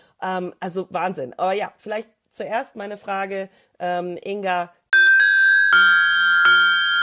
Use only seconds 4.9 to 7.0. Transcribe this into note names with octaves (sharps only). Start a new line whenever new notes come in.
G6
G6
G#6
F6
F6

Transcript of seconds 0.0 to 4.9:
ähm, also Wahnsinn. Aber ja, vielleicht zuerst meine Frage, ähm, Inga,